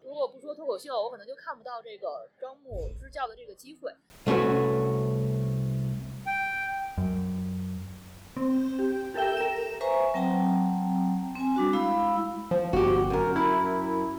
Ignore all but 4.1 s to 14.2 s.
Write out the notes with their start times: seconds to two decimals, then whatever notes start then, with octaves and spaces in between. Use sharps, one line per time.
4.27 C2 A3 C#4 F#4 B4
6.26 G5
6.98 F#2
8.37 C4
8.79 G4
9.14 G4 A4 A#4 E5 G5
9.37 A#4 E7
9.81 B4 C5 E5 G#5 A#5 C#6
10.14 F#3 C4 G5 A5 A#5
11.35 C4 G#5
11.56 G3 D4 F#4
11.73 G#3 E4 F5 B5 E6
12.51 F3
12.73 G1 F#4 G4
13.10 F#2 A#4
13.36 E4